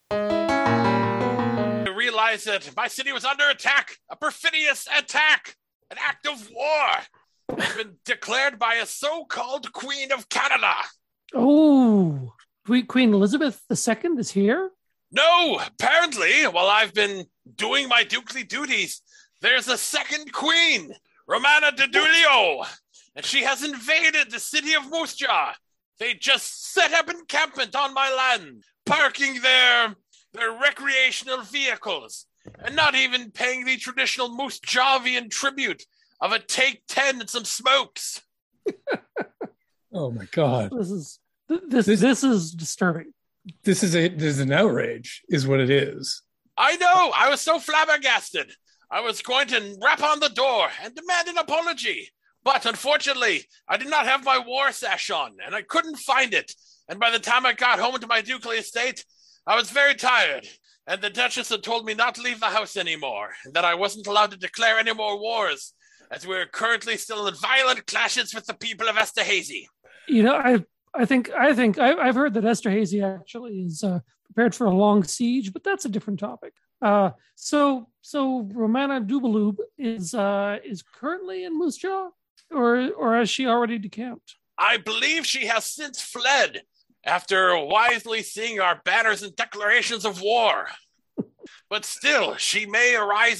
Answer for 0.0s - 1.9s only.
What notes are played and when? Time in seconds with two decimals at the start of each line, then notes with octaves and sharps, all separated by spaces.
0.11 G#3
0.30 E4
0.49 C#4
0.66 A#2
0.84 G3
1.03 A#2
1.21 B3
1.39 A#2
1.57 G#3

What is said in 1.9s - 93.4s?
realized that my city was under attack, a perfidious attack, an act of war has been declared by a so-called Queen of Canada. Oh, Queen, Elizabeth II is here. No, apparently, while I've been doing my dukely duties, there's a second queen, Romana Didulio, and she has invaded the city of Moose Jaw. They just set up encampment on my land, parking their their recreational vehicles, and not even paying the traditional Moose Javian tribute of a take ten and some smokes. oh my God. This is this This- this is disturbing. This is a, this is an outrage, is what it is. I know. I was so flabbergasted. I was going to rap on the door and demand an apology. But unfortunately, I did not have my war sash on and I couldn't find it. And by the time I got home to my ducal estate, I was very tired. And the Duchess had told me not to leave the house anymore and that I wasn't allowed to declare any more wars, as we're currently still in violent clashes with the people of Esterhazy. You know, I I think I think I, I've heard that Esterhazy actually is uh, prepared for a long siege, but that's a different topic. Uh, so so Romana Dubaloob is uh, is currently in Moose Jaw, or or has she already decamped? I believe she has since fled after wisely seeing our banners and declarations of war. but still, she may arise